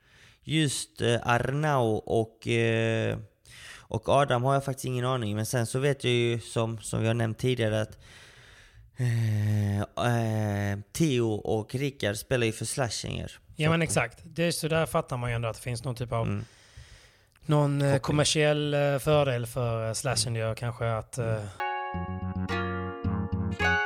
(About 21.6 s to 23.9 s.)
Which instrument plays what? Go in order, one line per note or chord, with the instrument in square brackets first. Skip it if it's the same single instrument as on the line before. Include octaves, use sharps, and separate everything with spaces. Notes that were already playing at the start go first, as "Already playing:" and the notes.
Already playing: [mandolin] F#4 C#5 G#5
[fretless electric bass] F2
F#2
F#2
F#2
[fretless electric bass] F#2 [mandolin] A#3 C#4 F4
[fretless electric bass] F2 G#2
F2 G#2
[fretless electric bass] F2 [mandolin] G#4 C#5 F#5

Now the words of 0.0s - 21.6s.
Just eh, Arnau och, eh, och Adam har jag faktiskt ingen aning. Men sen så vet jag ju som, som vi har nämnt tidigare att Eh, eh, Theo och Rickard spelar ju för Slashinger. Ja men exakt. Det är så där fattar man ju ändå att det finns någon typ av Mm. någon eh, kommersiell eh, fördel för Slashen gör kanske att eh,